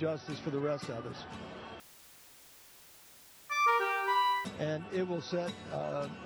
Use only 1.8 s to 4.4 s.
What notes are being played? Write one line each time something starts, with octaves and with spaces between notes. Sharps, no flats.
D6
A#4
G4
B5